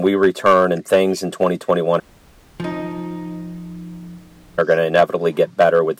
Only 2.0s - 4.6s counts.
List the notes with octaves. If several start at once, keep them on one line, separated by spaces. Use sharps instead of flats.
F3 D#4